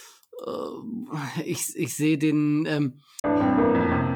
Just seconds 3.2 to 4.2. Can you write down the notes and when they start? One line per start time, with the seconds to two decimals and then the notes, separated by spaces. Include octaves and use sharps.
3.24 A1 D4
3.40 G2 C4
3.57 A1 A#3
3.75 F2
3.92 C3